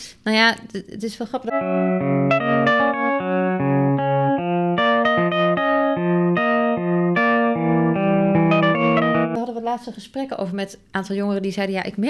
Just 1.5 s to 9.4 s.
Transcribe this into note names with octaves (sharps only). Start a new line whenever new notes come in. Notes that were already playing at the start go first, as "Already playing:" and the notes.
Already playing: C#4 E5
F#3
C#3
E5
A#3 D#5
D5
C#4
C#5
F#3
C#3
C#4
F3
A#3 D5
D#5
F3
D#5
C#4 D#5
F3
A#3 D#5
F3
A#3 D5
E3
G3
E3
D#5
D5
A#3 C#5
E5
D#5
E3